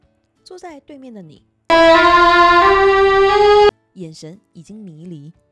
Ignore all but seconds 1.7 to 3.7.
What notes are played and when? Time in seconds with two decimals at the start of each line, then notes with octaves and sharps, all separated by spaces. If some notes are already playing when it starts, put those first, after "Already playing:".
Already playing: E4
1.94 F4
2.62 G4
3.29 G#4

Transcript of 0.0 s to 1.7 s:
坐在对面的你，